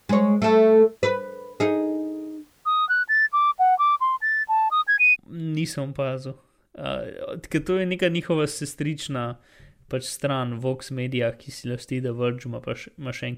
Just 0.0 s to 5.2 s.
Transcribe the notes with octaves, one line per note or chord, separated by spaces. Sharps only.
G#3 C#5
A3 A4
B4
D#4 G#4
D#6
F#6
A6
D6
F#5
D6
C6
A6
A5
D#6
G#6
D#7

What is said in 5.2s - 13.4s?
Nisem opazil. Uh, ker to je neka njihova sestrična pač stran Vox Media, ki si lasti, da Virgin ima pa še, ima še en